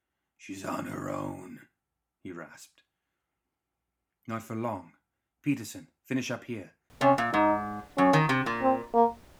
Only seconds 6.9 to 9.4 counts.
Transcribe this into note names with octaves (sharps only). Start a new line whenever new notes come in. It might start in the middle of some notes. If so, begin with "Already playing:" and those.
C3 C#4
A#2
G#2 D#4
F#2 C#4
D#3
C3
A#2
C4
A#3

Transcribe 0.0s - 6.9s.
She's on her own, he rasped. Not for long. Peterson, finish up here.